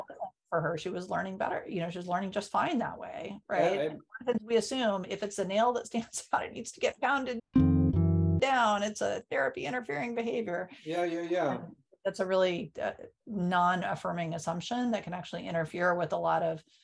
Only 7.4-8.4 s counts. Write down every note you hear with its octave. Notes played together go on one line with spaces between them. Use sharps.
F2 D#3 C4
F#2 E3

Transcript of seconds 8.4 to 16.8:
down. It's a therapy interfering behavior. Yeah, yeah, yeah. And that's a really uh, non-affirming assumption that can actually interfere with a lot of